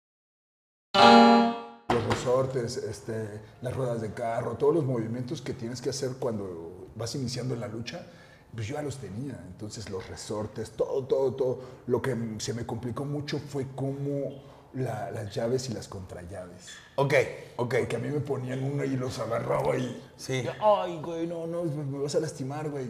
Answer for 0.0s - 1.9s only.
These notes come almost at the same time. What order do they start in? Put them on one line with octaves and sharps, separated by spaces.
G3 C#3 A#3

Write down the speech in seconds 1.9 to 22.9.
los, resortes, este, las ruedas de carro, todos los movimientos que tienes que hacer cuando vas iniciando en la lucha, pues yo ya los tenía. Entonces los resortes, todo, todo, todo. Lo que se me complicó mucho fue cómo la- las llaves y las contrallaves. Ok, ok. Que a mí me ponían uno y los agarraba y... Sí. Ay, güey, no, no, me, me vas a lastimar, güey.